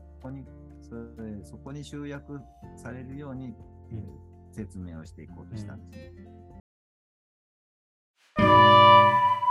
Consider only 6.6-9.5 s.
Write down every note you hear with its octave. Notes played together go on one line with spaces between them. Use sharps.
G#2 B2 G#3 D5 B5